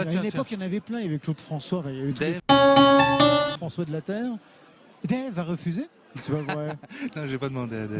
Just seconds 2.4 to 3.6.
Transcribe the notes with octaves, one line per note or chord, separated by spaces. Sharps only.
C#4
C#4
A5
D4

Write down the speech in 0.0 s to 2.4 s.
Bah, à une époque, il y en avait plein. Il y avait Claude François, il y avait Dave.